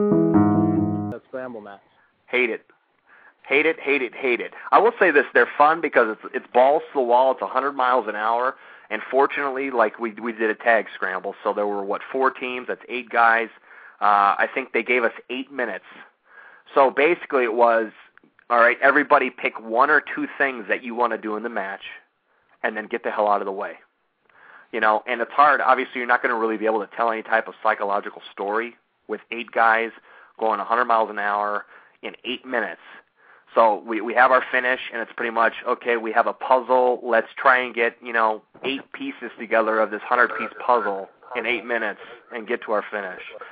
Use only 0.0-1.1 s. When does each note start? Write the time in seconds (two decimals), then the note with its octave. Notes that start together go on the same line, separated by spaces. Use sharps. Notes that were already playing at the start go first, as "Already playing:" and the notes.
Already playing: G#3
0.11 E3
0.34 G#2
0.55 E3
0.76 G#2